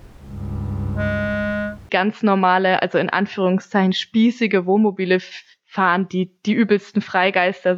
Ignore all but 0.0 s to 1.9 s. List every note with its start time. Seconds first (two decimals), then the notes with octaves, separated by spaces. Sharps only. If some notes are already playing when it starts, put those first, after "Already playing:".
0.23 C#2 G2
0.95 G#3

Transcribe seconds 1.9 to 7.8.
ganz normale, also in Anführungszeichen spießige Wohnmobile fahren, die die übelsten Freigeister